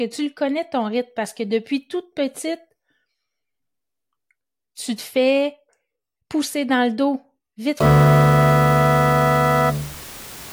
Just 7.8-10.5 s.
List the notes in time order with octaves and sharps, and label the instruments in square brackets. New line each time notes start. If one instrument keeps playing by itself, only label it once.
[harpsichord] D2 [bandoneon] B3 E5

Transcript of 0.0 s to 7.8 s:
tu le connais ton rythme? Parce que depuis toute petite, tu te fais pousser dans le dos. Vite,